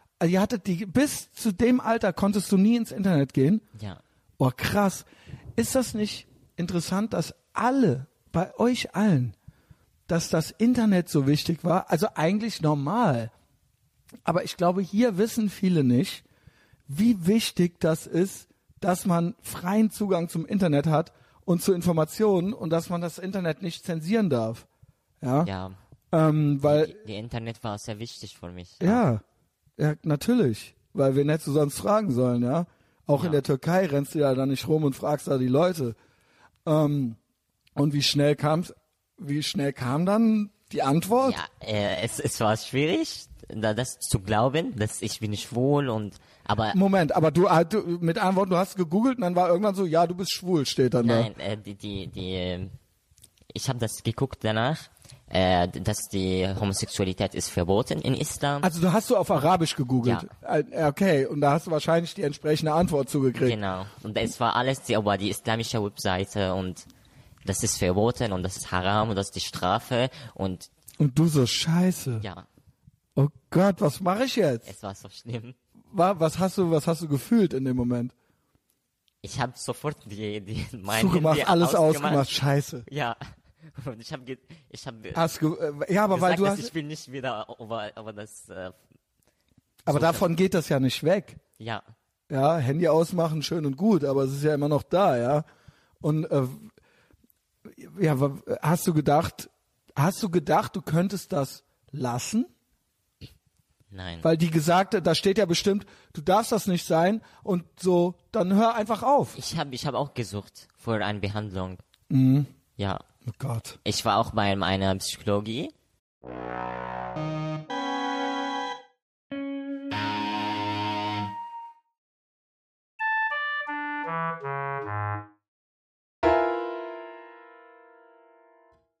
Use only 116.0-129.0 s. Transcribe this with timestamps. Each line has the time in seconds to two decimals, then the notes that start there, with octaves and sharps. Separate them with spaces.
116.25 B1
117.16 D#3
117.70 B3 C#4 B4 G5 G#5
119.32 C#4
119.92 G#2 A#5
123.00 A5
123.30 D5
123.67 D4
124.05 E3
124.43 C#3
124.84 G#2
126.23 E4 F4 A#4 B4 E5 G#5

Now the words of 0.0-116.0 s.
Also ihr hattet die, bis zu dem Alter konntest du nie ins Internet gehen? ja. Oh, krass. Ist das nicht interessant, dass alle, bei euch allen, dass das Internet so wichtig war? Also eigentlich normal. Aber ich glaube, hier wissen viele nicht, wie wichtig das ist, dass man freien Zugang zum Internet hat und zu Informationen und dass man das Internet nicht zensieren darf. Ja. Ja. Ähm, weil, Die, die Internet war sehr wichtig für mich. ja, ja, natürlich. Weil wen hättest du sonst fragen sollen, ja? Auch in Ja. der Türkei rennst du ja da nicht rum und fragst da die Leute. Ähm, und wie schnell kam's, wie schnell kam dann die Antwort? Ja, äh, es, es war schwierig, da, das zu glauben, dass ich bin schwul und, aber Moment, aber du, ah, du mit anderen Worten, du hast gegoogelt und dann war irgendwann so, ja, du bist schwul, steht dann Nein, äh, die, die, die, ich habe das geguckt danach, äh, dass die Homosexualität ist verboten in Islam. Also du hast du auf Arabisch gegoogelt. Äh, Okay, und da hast du wahrscheinlich die entsprechende Antwort zugekriegt. genau. Und es war alles die, über die islamische Webseite und das ist verboten und das ist haram und das ist die Strafe und Und du so, scheiße. ja, Oh Gott, was mache ich jetzt? es war so schlimm. Wa- Was hast du, was hast du gefühlt in dem Moment? Ich habe sofort die, die, mein Zugemacht, alles ausgemacht. ausgemacht, scheiße. Ja. Und ich habe, ich habe äh, ja, aber weil gesagt, du dass hast, ich will nicht wieder über, über das, äh, aber so davon geht das ja nicht weg. ja, Ja, Handy ausmachen, schön und gut, aber es ist ja immer noch da, ja. Und äh, ja, hast du gedacht, hast du gedacht, du könntest das lassen? nein. Weil die gesagt, hat, da steht ja bestimmt, du darfst das nicht sein und so, dann hör einfach auf. Ich habe, ich habe auch gesucht für eine Behandlung. Mhm. Ja. Oh Gott. Ich war auch bei einer Psychologie